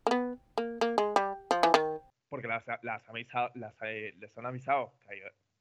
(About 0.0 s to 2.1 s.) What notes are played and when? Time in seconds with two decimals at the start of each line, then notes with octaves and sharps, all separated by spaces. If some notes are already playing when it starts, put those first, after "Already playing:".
0.07 A#3
0.11 B3
0.58 A#3
0.81 A#3
0.98 G#3
1.16 G3
1.51 F3
1.63 E3
1.74 D#3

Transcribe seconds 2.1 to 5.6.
porque las, las, avisa- las, eh, les han avisado que